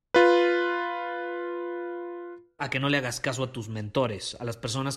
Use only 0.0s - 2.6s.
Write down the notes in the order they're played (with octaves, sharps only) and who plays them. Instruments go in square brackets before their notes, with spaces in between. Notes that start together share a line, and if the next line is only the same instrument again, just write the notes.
[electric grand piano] F4 B4